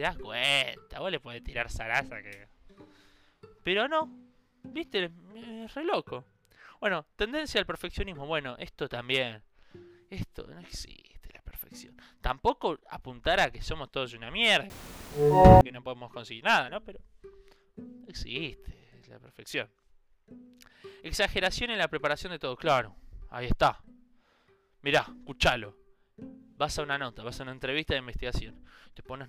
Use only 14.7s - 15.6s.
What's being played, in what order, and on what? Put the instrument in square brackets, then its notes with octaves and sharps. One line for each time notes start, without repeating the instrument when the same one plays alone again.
[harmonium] D3
F#3 F#4 A#5
[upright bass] A2 A3